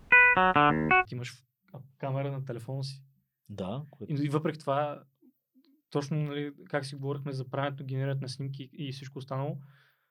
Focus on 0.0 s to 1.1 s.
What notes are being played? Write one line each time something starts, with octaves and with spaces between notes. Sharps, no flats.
B4
F#3
D3
D#2
F#4